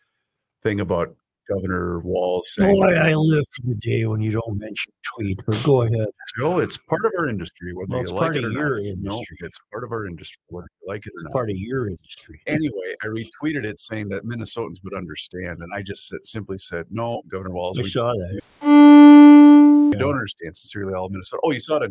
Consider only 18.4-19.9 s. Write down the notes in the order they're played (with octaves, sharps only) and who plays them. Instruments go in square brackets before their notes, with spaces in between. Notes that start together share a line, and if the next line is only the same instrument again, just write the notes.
[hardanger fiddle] D4